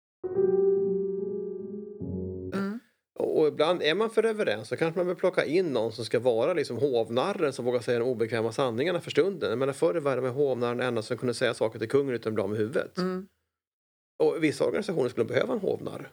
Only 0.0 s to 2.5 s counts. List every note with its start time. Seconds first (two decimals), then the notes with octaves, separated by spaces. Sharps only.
0.24 F#4
0.35 F#3 G4
0.76 F#3
1.18 G#3
1.59 G#3
2.00 F#2